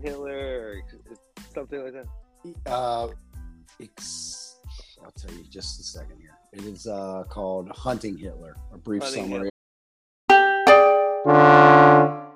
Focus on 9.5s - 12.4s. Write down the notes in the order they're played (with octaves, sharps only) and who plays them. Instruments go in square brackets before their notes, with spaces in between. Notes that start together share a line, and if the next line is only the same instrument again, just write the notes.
[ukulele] G4
G#4 D5 G5
[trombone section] D3 C#4 F4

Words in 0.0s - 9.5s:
Hitler or something like that? uh, it's, I'll tell you just a second here. It is uh, called Hunting Hitler. A brief Hunting summary